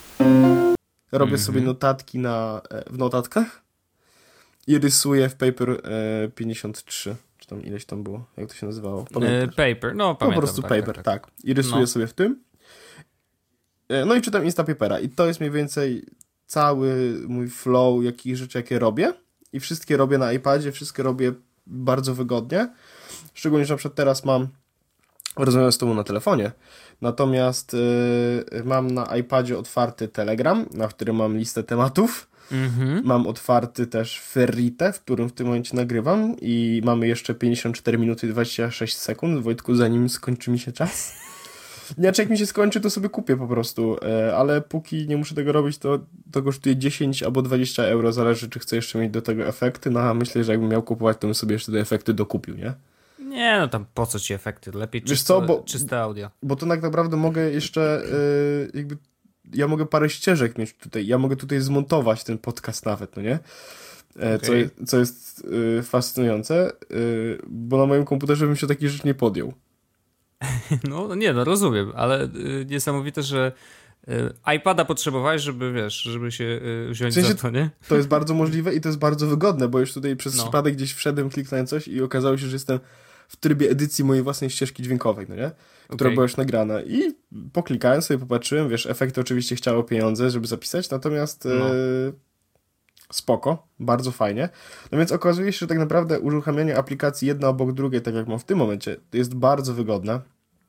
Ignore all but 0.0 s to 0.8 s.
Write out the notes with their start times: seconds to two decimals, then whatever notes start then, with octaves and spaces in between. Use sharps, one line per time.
0.20 C3
0.43 F4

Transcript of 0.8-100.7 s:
robię sobie notatki na, w notatkach. I rysuję w Paper e, 53, czy tam ileś tam było, jak to się nazywało? y, Pamiętasz? paper, no po pamiętam. prostu tak, paper, tak, tak, I rysuję No. sobie w tym. E, No i czytam Instapapera i to jest mniej więcej cały mój flow, jakich rzeczy, jakie robię. I wszystkie robię na iPadzie, wszystkie robię bardzo wygodnie. Szczególnie, że na przykład teraz mam, rozmawiam z tobą na telefonie, natomiast yy, mam na iPadzie otwarty Telegram, na którym mam listę tematów. Mhm. Mam otwarty też Ferrite, w którym w tym momencie nagrywam i mamy jeszcze 54 minuty i 26 sekund. Wojtku, zanim skończy mi się czas. Znaczy, jak mi się skończy, to sobie kupię po prostu, e, ale póki nie muszę tego robić, to, to kosztuje 10 albo 20 euro, zależy, czy chcę jeszcze mieć do tego efekty, no a myślę, że jakbym miał kupować, to bym sobie jeszcze te efekty dokupił, nie? Nie, no tam po co ci efekty? Lepiej Wiesz czysto, co, bo- czyste audio. Bo to tak naprawdę mogę jeszcze e, jakby, ja mogę parę ścieżek mieć tutaj, ja mogę tutaj zmontować ten podcast nawet, no nie? E, Co, Okej. co jest e, fascynujące, e, bo na moim komputerze bym się takich rzeczy nie podjął. No nie, no rozumiem, ale y, niesamowite, że y, iPada potrzebowałeś, żeby wiesz, żeby się y, wziąć W sensie- za to, nie? To jest bardzo możliwe i to jest bardzo wygodne, bo już tutaj przez No. przypadek gdzieś wszedłem, kliknąłem coś i okazało się, że jestem w trybie edycji mojej własnej ścieżki dźwiękowej, no nie? Która Okej. była już nagrana. I poklikałem sobie, popatrzyłem, wiesz, efekty oczywiście chciało pieniądze, żeby zapisać, natomiast No. e, spoko, bardzo fajnie. No więc okazuje się, że tak naprawdę uruchamianie aplikacji jedna obok drugiej, tak jak mam w tym momencie, jest bardzo wygodne.